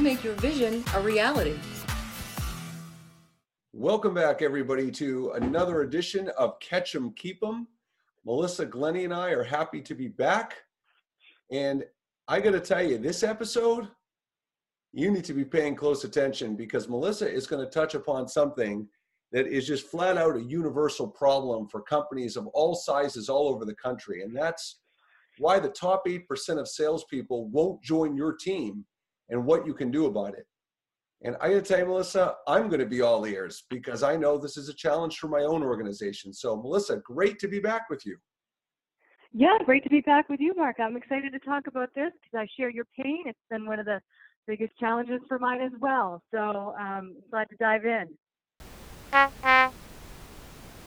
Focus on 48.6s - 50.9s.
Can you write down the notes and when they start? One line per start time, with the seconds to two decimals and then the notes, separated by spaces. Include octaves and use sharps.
49.14 C#4
49.45 C4